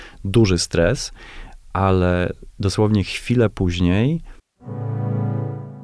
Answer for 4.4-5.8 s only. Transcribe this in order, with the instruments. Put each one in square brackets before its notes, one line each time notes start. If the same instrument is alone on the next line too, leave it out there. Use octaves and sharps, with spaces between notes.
[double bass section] A2 C#3 G3 B3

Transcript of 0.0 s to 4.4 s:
duży stres, ale dosłownie chwilę później